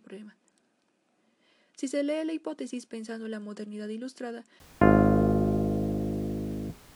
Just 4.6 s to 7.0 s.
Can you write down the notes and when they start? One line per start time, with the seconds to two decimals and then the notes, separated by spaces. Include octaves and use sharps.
4.81 G#1 F4